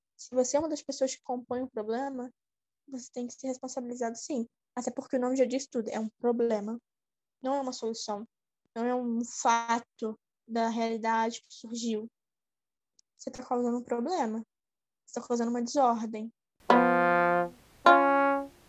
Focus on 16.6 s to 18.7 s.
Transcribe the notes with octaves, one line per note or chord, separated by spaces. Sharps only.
F3 B3
C#4 F4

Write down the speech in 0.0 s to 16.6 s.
se você é uma das pessoas que compõem o problema, você tem que ser responsabilizado sim. Até porque o nome já diz tudo, é um problema. Não é uma solução. Não é um fato da realidade que surgiu. Você está causando um problema. Você está causando uma desordem.